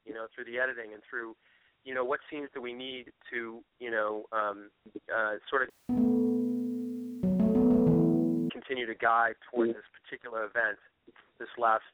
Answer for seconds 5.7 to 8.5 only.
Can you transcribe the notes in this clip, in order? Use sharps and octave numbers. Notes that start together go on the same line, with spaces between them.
B3
A3
F#3
A3
B3
A3
E3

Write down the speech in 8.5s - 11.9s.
continue to guide towards this particular event this last